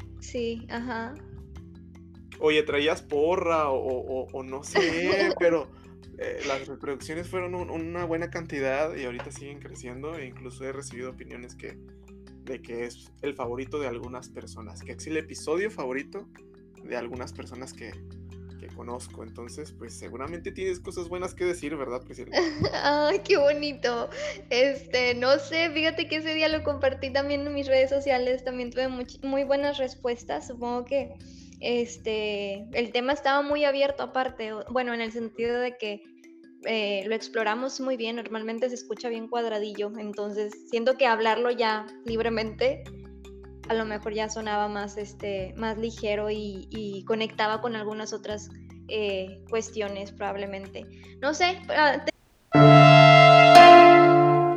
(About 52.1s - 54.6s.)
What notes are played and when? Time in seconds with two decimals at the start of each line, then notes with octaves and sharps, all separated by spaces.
52.54 D3 E5 F5
53.55 F4